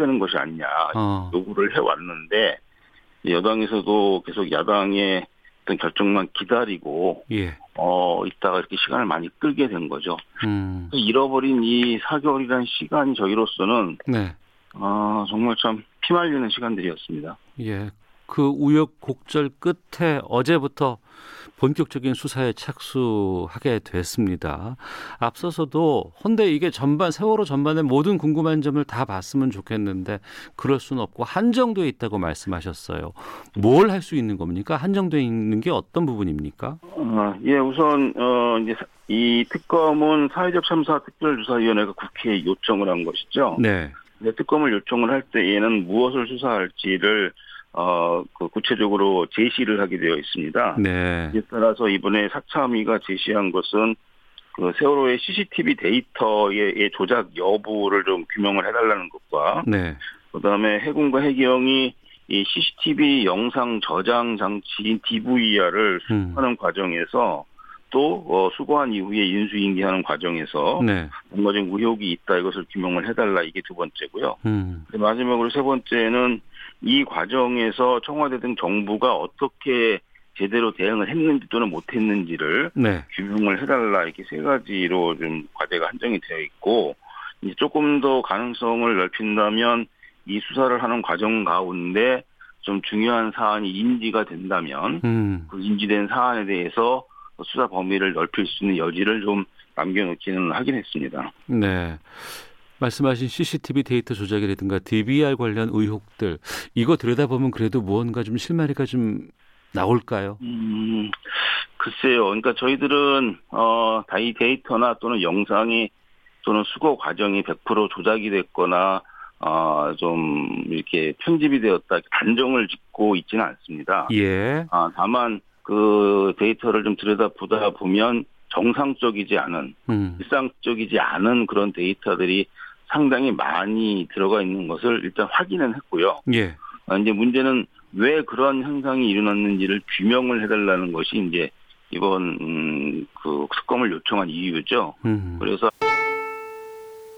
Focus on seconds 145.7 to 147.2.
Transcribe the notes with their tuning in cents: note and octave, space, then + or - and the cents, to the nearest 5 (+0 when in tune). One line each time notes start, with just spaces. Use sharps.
A4 +5